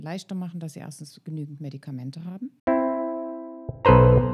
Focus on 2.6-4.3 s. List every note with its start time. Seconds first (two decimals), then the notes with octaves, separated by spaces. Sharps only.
2.67 C4 E4
3.85 B1 A4 B4 C5 A#5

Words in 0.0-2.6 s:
Leichter machen, dass sie erstens genügend Medikamente haben.